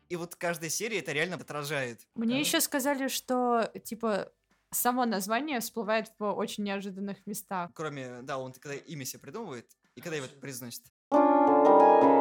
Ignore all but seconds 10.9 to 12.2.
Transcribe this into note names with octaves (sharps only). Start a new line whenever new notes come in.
C#4 D4 F4
D3
G3 D#4 A#4
G#5
C#3 A4 B4 B5